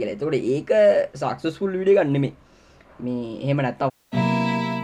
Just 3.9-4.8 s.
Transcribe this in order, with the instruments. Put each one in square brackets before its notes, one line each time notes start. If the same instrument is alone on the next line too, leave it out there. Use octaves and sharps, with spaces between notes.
[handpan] C3 F#3 B3 [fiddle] A#3 E4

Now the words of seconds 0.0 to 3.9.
කියලා. තොට ඒක සක්සස්ෆුල් විඩ ගන්නෙමේ මේ එහෙම නැත්තා